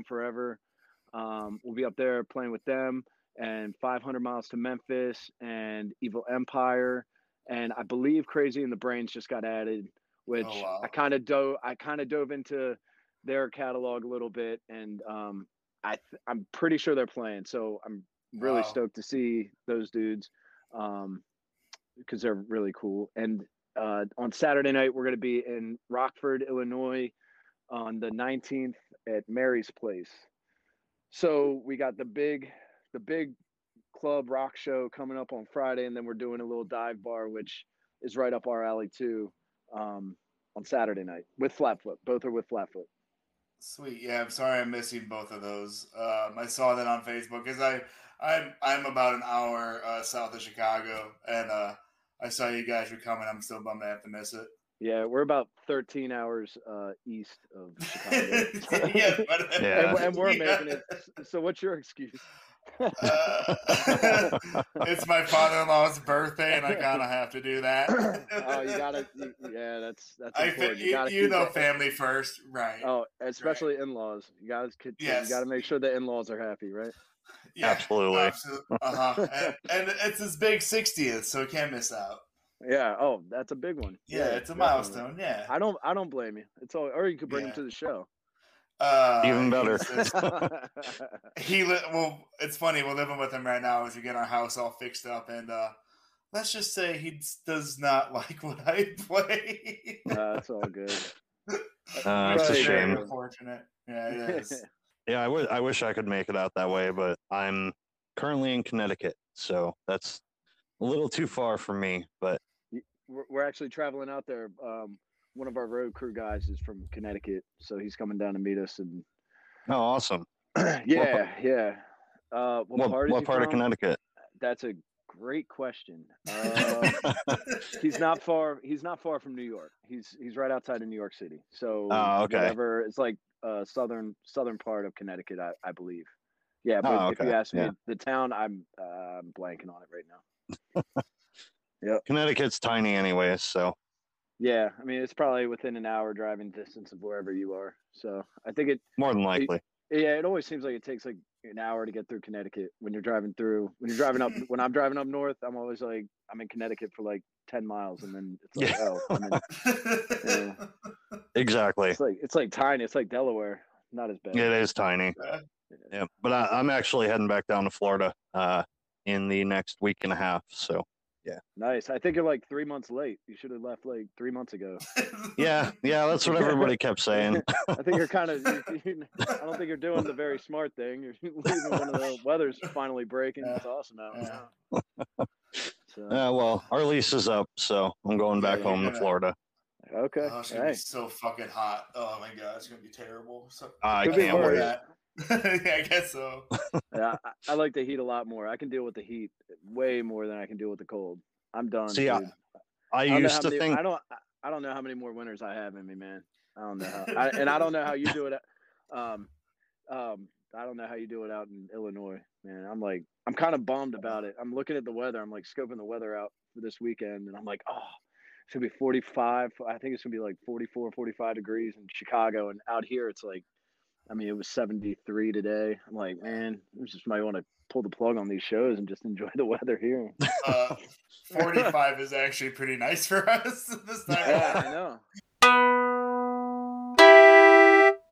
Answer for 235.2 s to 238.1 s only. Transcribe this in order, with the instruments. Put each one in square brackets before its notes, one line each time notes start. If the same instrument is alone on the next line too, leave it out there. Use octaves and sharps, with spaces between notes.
[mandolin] B3
[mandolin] E4 [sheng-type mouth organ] G4 E5